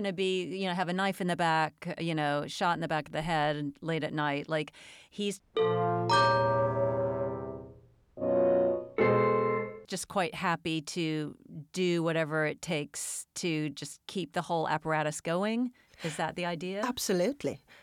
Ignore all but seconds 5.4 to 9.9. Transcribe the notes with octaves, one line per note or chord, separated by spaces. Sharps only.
A#2 F3 A4
E2 C3 G3 C#5 A#5 D6 G6
F#2 B2 F4 C#5 D#5
B2 G#3 A4 C5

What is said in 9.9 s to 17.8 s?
just quite happy to do whatever it takes to just keep the whole apparatus going? Is that the idea? Absolutely.